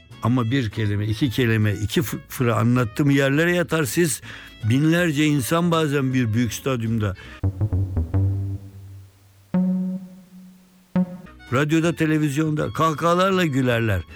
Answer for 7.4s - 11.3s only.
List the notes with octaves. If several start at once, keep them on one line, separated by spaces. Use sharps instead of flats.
G2
A2
F#2
G2
E2
G2
F#3
F#3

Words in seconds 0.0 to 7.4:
Ama bir kelime, iki kelime, iki fı- fıra anlattım yerlere yatar siz. Binlerce insan bazen bir büyük stadyumda.